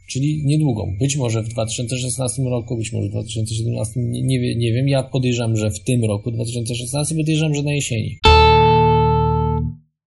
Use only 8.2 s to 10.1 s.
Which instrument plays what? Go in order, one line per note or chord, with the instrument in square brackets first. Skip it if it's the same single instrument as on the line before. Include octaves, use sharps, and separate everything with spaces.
[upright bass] D#2 A#2 [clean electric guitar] A4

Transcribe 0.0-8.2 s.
Czyli niedługo. Być może w 2016 roku, być może w 2017, nie, nie, wiem. Ja podejrzewam, że w tym roku 2016, podejrzewam, że na jesieni.